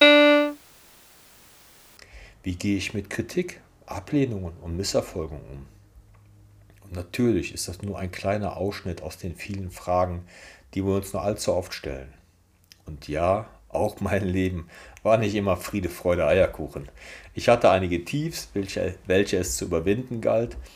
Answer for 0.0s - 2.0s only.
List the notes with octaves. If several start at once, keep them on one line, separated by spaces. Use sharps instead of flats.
D4